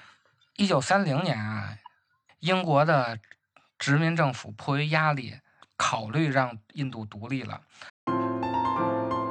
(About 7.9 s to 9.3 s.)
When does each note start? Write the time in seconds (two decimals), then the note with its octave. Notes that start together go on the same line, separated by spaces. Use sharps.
8.07 A2 F3 C4 F4 C6
8.43 A5
8.54 A#5
8.65 C6
8.76 A2 F3 C4 F4 D6
9.11 C6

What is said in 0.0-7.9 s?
一九三零年啊，英国的殖民政府迫于压力，考虑让印度独立了，